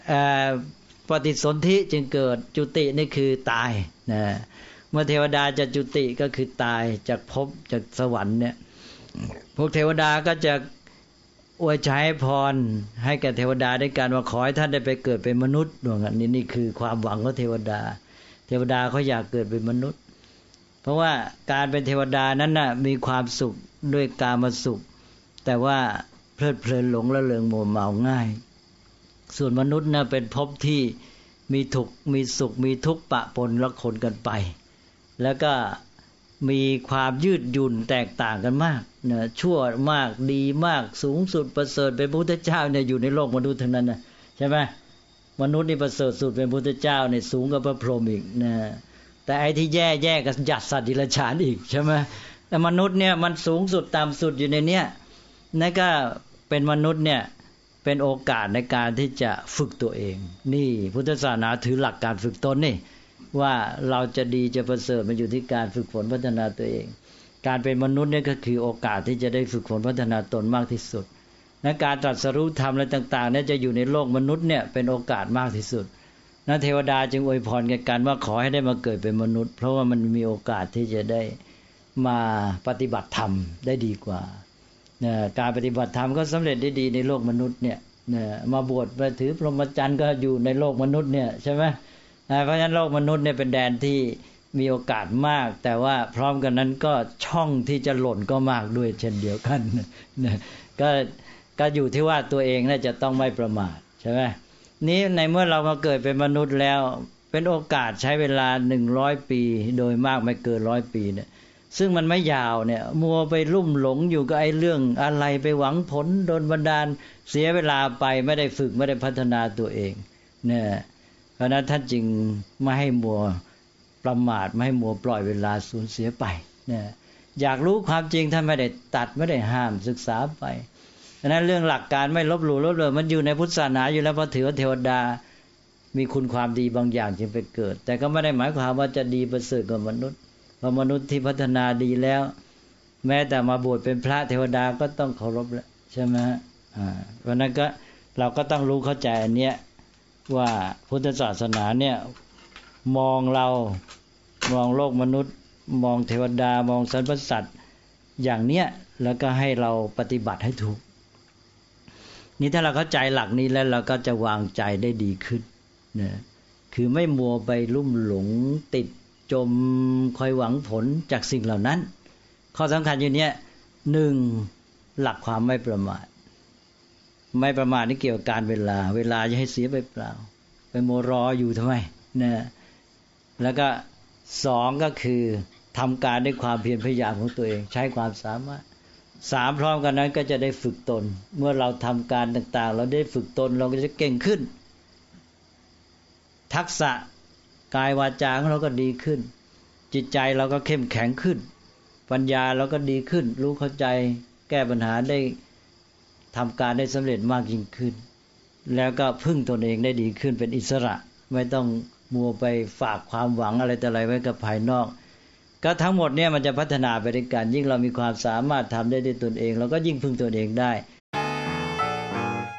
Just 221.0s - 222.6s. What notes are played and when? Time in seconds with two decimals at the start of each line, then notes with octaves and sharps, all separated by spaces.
221.13 D2 B3 A4 D#5 G#5
221.46 E2
221.79 A#1 G#4 D5 F#5 E6 B6
222.11 G2 A#2 F5 G#5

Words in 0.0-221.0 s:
ปฏิสนธิจึงเกิดจุตินี่คือตายนะเมื่อเทวดาจะจุติก็คือตายจากภพจากสวรรค์เนี่ยพวกเทวดาก็จะอวยใช้พรให้แก่เทวดาด้วยการว่าขอให้ท่านได้ไปเกิดเป็นมนุษย์ดวงอันนี้นี่คือความหวังของเทวดาเทวดาเขาอยากเกิดเป็นมนุษย์เพราะว่าการเป็นเทวดานั้นน่ะมีความสุขด้วยกามาสุขแต่ว่าเพลิดเพลินหลงละเลงโมเมาง่ายส่วนมนุษย์นะเป็นภพที่มีทุกมีสุขมีทุกปะปนละคนกันไปแล้วก็มีความยืดหยุ่นแตกต่างกันมากนะชั่วมากดีมากสูงสุดประเสริฐเป็นพระพุทธเจ้าเนี่ยอยู่ในโลกมนุษย์เทั้งนั้นนะใช่ไหมมนุษย์นี่ประเสริฐสุดเป็นพุทธเจ้าเนี่ยสูงกว่าพระพรหมอีกนะแต่ไอ้ที่แย่แย่กับจัดสัตว์ดิลฉานอีกใช่ไหมแต่มนุษย์เนี่ยมันสูงสุดตามสุดอยู่ในเนี้ยนั่นก็เป็นมนุษย์เนี่ยเป็นโอกาสในการที่จะฝึกตัวเองนี่พุทธศาสนาถือหลักการฝึกตนนี่ว่าเราจะดีจะประเสริฐมันอยู่ที่การฝึกฝนพัฒนาตัวเองการเป็นมนุษย์เนี่ยก็คือโอกาสที่จะได้ฝึกฝนพัฒนาตนมากที่สุดและการตรัสรู้ธรรมอะไรต่างๆเนี่ยจะอยู่ในโลกมนุษย์เนี่ยเป็นโอกาสมากที่สุดนันเทวดาจึงอวยพรกันกันว่าขอให้ได้มาเกิดเป็นมนุษย์ เพราะว่ามันมีโอกาสที่จะได้มาปฏิบัติธรรมได้ดีกว่าการปฏิบัติธรรมก็สำเร็จได้ดีในโลกมนุษย์เนี่ยมาบวชมาถือพรหมจรรย์ก็อยู่ในโลกมนุษย์เนี่ยใช่ไหมเพราะฉะนั้นโลกมนุษย์เนี่ยเป็นแดนที่มีโอกาสมาก แต่ว่าพร้อมกันนั้นก็ช่องที่จะหล่นก็มากด้วยเช่นเดียวกันนะก็ก็อยู่ที่ว่าตัวเองน่าจะต้องไม่ประมาทใช่ไหมนี้ในเมื่อเรามาเกิดเป็นมนุษย์แล้วเป็นโอกาสใช้เวลาหนึ่งร้อยปีโดยมากไม่เกินร้อยปีเนี่ยซึ่งมันไม่ยาวเนี่ย มัวไปลุ่มหลงอยู่กับไอ้เรื่องอะไรไปหวังผลโดนบันดาลเสียเวลาไปไม่ได้ฝึกไม่ได้พัฒนาตัวเองเนี่ยเพราะนั้นท่านจึงไม่ให้มัวประมาทไม่ให้มัวปล่อยเวลาสูญเสียไปเนี่ยอยากรู้ความจริงท่านไม่ได้ตัดไม่ได้ห้ามศึกษาไปราะนั้นเรื่องหลักการไม่ลบหลู่ลบเลือมันอยู่ในพุทธศาสนาอยู่แล้วเพราะถือว่าเทวดามีคุณความดีบางอย่างจึงไปเกิด แต่ก็ไม่ได้หมายความว่าจะดีประเสริฐกว่ามนุษย์พราะมนุษย์ที่พัฒนาดีแล้วแม้แต่มาบวชเป็นพระเทวดาก็ต้องเคารพแล้วใช่ไหมอ่าเพราะนั้นก็เราก็ต้องรู้เข้าใจอันเนี้ยว่าพุทธศาสนาเนี่ยมองเรามองโลกมนุษย์มองเทวดามองสรรพสัตว์อย่างเนี้ยแล้วก็ให้เราปฏิบัติให้ถูกนี่ถ้าเราเข้าใจหลักนี้แล้วเราก็จะวางใจได้ดีขึ้นนะคือไม่มัวไปลุ่มหลงติดจมคอยหวังผลจากสิ่งเหล่านั้นข้อสำคัญอยู่เนี้ยหนึ่งหลักความไม่ประมาทไม่ประมาทนี่เกี่ยวกับการเวลา เวลาจะให้เสียไปเปล่าไปโมรออยู่ทำไมนะแล้วก็สองก็คือทำการด้วยความเพียรพยายามของตัวเอง ใช้ความสามารถสามพร้อมกันนั้นก็จะได้ฝึกตนเมื่อเราทำการต่าง ๆ เราได้ฝึกตนเราก็จะเก่งขึ้นทักษะกายวาจาของเราก็ดีขึ้นจิตใจเราก็เข้มแข็งขึ้นปัญญาเราก็ดีขึ้น รู้เข้าใจแก้ปัญหาได้ทำการได้สำเร็จมากยิ่งขึ้นแล้วก็พึ่งตนเองได้ดีขึ้นเป็นอิสระไม่ต้องมัวไปฝากความหวังอะไรแต่อะไรไว้กับภายนอกก็ทั้งหมดเนี่ยมันจะพัฒนาไปด้วยกัน ยิ่งเรามีความสามารถทำได้ด้วยตนเอง เราก็ยิ่งพึ่งตนเองได้